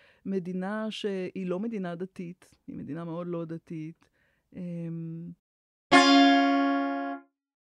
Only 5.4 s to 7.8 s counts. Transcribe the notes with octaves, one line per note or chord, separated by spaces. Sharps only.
C#4 F4